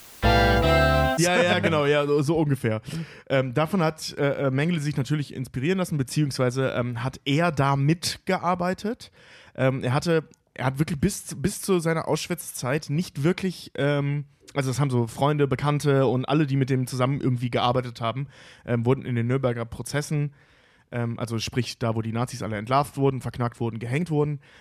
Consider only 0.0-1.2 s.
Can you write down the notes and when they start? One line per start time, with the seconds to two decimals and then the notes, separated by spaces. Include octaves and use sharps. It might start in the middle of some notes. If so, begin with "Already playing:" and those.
0.24 B1 A2 E3 G3 F5
0.63 D2 C4 E5